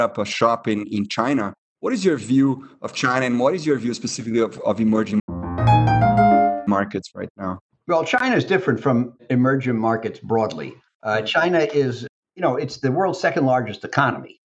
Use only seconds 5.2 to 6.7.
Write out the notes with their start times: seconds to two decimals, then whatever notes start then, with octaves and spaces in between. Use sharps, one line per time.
5.28 F2
5.43 F2
5.58 A#1 D#5
5.67 G#5
5.72 D#3
5.87 A#1 G5
6.01 G#2 F5
6.17 G#3 F5
6.31 D4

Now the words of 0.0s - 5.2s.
up a shop in in China. What is your view of China, and what is your view specifically of, of emerging